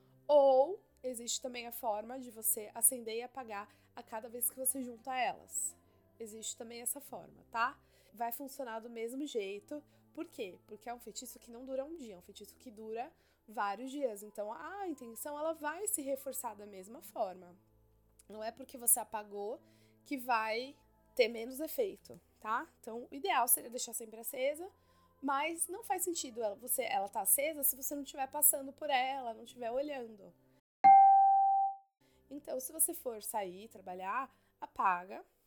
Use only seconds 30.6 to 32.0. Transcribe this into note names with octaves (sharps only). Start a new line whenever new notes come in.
G5